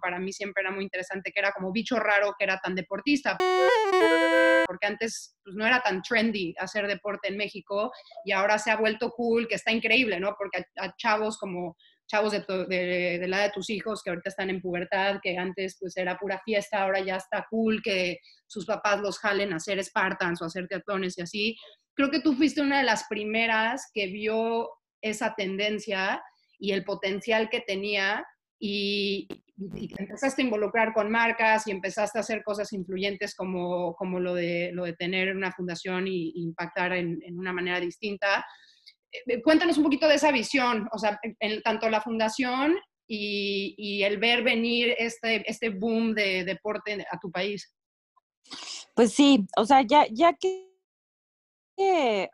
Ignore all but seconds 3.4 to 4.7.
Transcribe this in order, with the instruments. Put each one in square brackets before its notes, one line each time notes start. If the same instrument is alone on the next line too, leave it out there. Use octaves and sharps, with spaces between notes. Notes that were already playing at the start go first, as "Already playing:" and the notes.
Already playing: [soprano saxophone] F#4
[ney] C5
[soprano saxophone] B4
A4
G4
F#4
[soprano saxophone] E4 [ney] A4
[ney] B4
C5
C5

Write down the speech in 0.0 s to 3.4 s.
para mí siempre era muy interesante que era como bicho raro que era tan deportista,